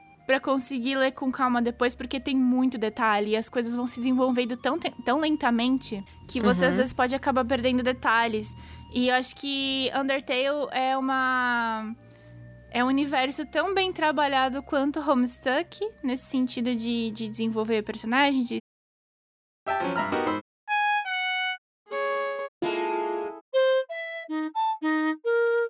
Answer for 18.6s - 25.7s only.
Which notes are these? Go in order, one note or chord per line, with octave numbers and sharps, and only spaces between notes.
G4 E5 G5 A5
F3 F#3 C#4
G2 E5 A#5 B5 F6
B3 D#4 F#4 G4 A#4
G#2 C5 B5 E6
G#5
F#5
G#4 C#5
G#3 A#3 E4 F4 G#4 A4
C5
E5
D#4
A5
D#4
A#4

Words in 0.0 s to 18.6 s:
para conseguir ler com calma depois, porque tem muito detalhe e as coisas vão se desenvolvendo tão, tão lentamente que você uhum. às vezes pode acabar perdendo detalhes. E eu acho que Undertale é uma é um universo tão bem trabalhado quanto Homestuck, nesse sentido de, de desenvolver personagem, de